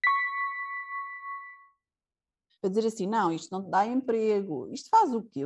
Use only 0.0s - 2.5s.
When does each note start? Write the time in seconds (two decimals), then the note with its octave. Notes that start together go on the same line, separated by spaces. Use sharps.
0.04 C#6 B6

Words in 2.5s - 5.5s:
Para dizer assim, não, isto não dá emprego, isto faz o quê?